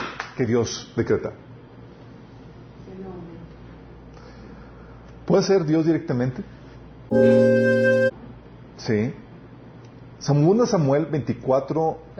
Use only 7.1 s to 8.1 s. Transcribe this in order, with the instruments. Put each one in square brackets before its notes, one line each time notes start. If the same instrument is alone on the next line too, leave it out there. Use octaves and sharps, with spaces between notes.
[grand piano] A#2 G3 C#4 G#4 [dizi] C5